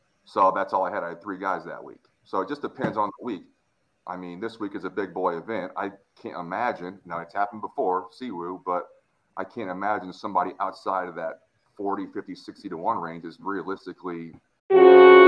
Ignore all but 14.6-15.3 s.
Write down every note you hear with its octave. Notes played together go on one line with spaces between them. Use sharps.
F2 C#3 F3 F#4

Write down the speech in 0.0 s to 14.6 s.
So that's all I had. I had three guys that week. So it just depends on the week. I mean, this week is a big boy event. I can't imagine. Now it's happened before, Si Woo, but I can't imagine somebody outside of that 40, 50, 60 to 1 range is realistically